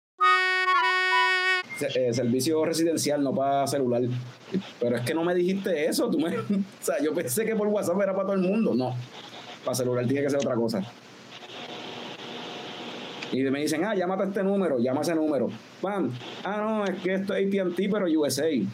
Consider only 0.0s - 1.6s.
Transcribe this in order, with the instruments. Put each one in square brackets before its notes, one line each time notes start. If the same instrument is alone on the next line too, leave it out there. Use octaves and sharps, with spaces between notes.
[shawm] F#4 [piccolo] D#6
[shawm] F#4 [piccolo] C#6
[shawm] F4
[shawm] F#4 [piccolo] B5
[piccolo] C#6
B5